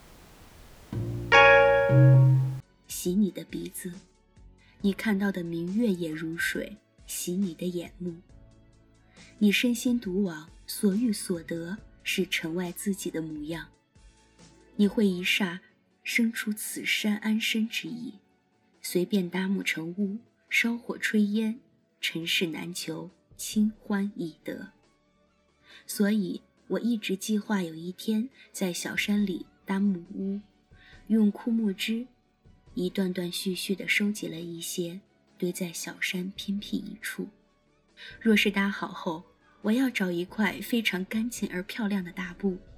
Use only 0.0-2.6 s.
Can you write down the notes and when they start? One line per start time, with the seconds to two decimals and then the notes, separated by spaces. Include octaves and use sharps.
0.93 A#1
1.32 A#4 C#5 G#5
1.89 C3 D#4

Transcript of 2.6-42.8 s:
洗你的鼻子；你看到的明月也如水，洗你的眼目。你身心独往，所欲所得是城外自己的模样。你会一霎生出此山安身之意，随便搭木成屋。烧火炊烟，尘世难求，清欢易得。所以我一直计划有一天在小山里搭木屋，用枯木枝一段段续续地收集了一些，堆在小山偏僻一处。若是搭好后，我要找一块非常干净而漂亮的大布，